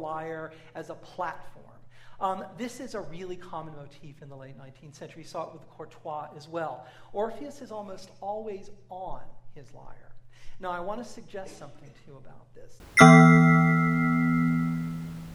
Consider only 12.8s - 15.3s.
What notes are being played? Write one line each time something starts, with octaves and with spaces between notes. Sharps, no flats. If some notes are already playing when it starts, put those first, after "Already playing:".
E3 B3 E6 F6 B6 C7